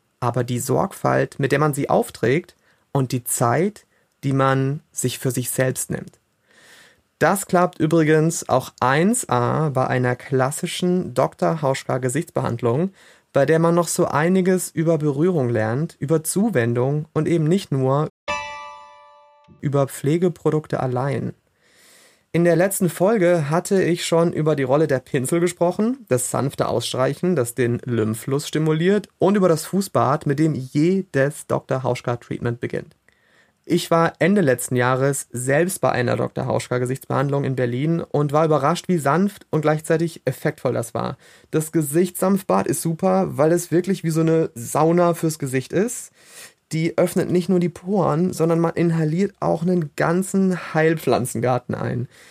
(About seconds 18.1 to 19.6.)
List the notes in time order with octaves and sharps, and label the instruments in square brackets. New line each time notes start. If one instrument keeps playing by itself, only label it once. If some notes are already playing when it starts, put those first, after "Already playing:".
[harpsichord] D5 A5 B5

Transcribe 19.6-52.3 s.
über Pflegeprodukte allein. In der letzten Folge hatte ich schon über die Rolle der Pinsel gesprochen, das sanfte Ausstreichen, das den Lymphfluss stimuliert und über das Fußbad, mit dem jedes Dr. Hauschka Treatment beginnt. Ich war Ende letzten Jahres selbst bei einer Dr. Hauschka Gesichtsbehandlung in Berlin und war überrascht, wie sanft und gleichzeitig effektvoll das war. Das Gesichtssanftbad ist super, weil es wirklich wie so eine Sauna fürs Gesicht ist. Die öffnet nicht nur die Poren, sondern man inhaliert auch einen ganzen Heilpflanzengarten ein.